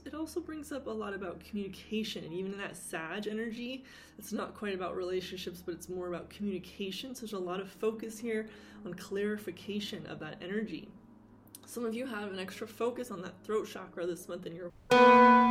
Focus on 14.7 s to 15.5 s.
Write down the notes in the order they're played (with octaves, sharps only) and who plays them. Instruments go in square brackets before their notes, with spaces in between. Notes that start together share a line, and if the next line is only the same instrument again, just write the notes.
[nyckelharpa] A#3 [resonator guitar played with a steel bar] B3 [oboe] B4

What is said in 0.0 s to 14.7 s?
It also brings up a lot about communication. And even in that Sag energy, it's not quite about relationships, but it's more about communication. So there's a lot of focus focus here on clarification of that energy. Some of you have an extra focus on that throat chakra this month in your